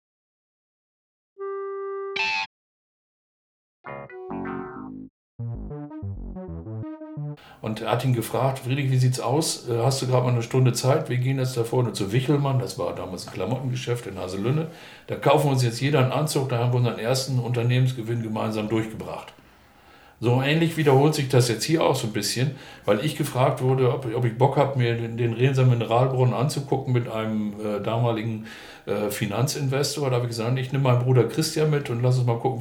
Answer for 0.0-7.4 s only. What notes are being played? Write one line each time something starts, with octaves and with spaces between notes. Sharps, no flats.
G4
G5 A5
C#2 B2 F4
F#4 B4
F#1 G2
C3 D#3 A3
G#1
A#2
G#1
D3
D#4
G2
F#1
F#3
E2
A2
D#4
D#4
D3